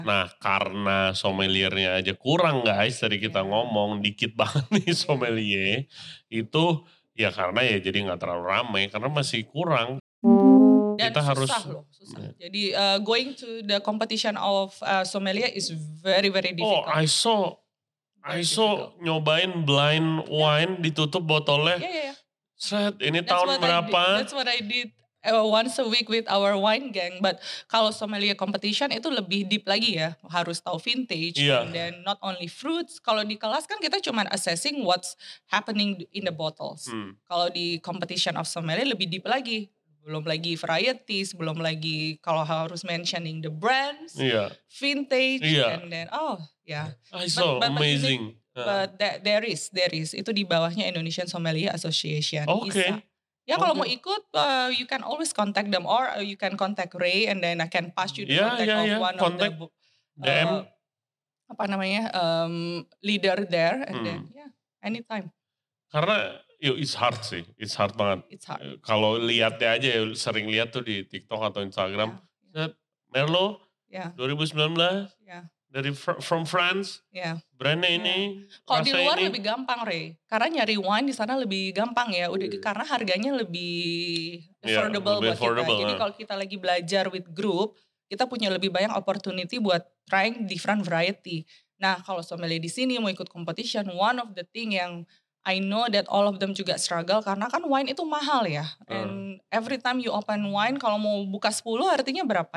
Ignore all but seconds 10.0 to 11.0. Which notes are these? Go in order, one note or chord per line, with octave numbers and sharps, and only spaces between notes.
G3 A#3
C4
G#3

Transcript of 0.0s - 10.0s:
Nah, karena sommeliernya aja kurang guys, tadi kita Iya. ngomong dikit banget nih sommelier. Itu ya karena ya jadi nggak terlalu ramai karena masih kurang.